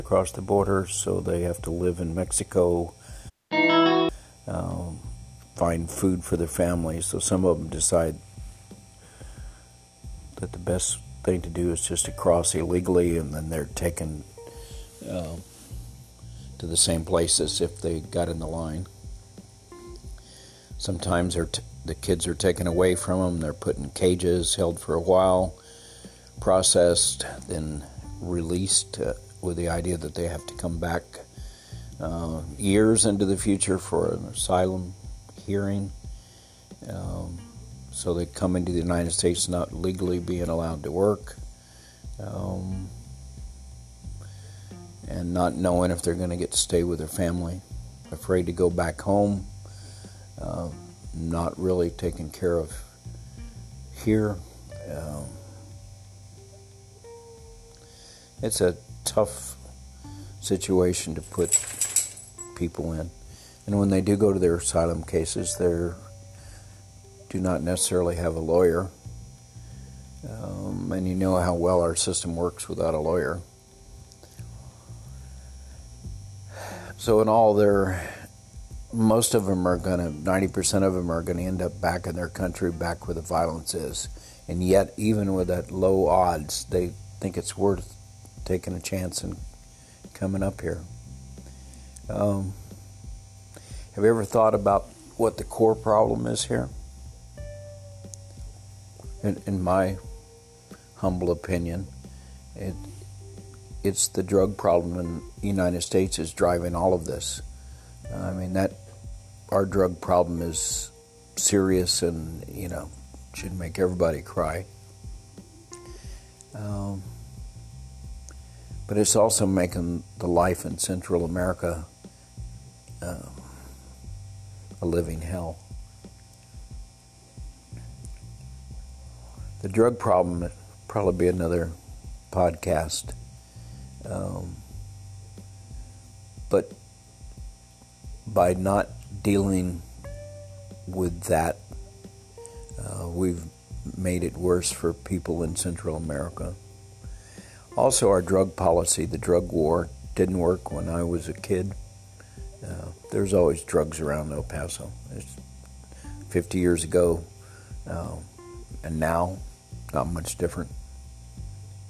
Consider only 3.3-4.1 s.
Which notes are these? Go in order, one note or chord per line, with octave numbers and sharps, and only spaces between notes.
E3 D#4
E4
F#4